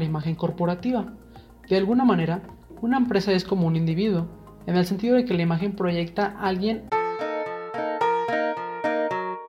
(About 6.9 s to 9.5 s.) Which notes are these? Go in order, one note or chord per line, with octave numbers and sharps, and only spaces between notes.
F3 A4
A#3 D#4
F3
A#3 D#4
F3 A#4
A#3 D#4
F3
A#3 D#4
F#3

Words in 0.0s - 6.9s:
la imagen corporativa. De alguna manera, una empresa es como un individuo, en el sentido de que la imagen proyecta a alguien